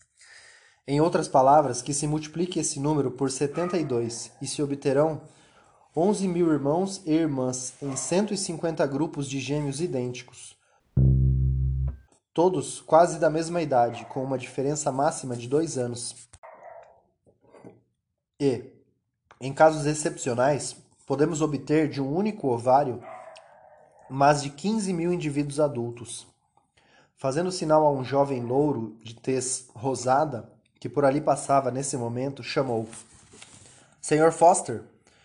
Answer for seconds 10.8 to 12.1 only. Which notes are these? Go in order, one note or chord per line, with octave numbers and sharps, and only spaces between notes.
C2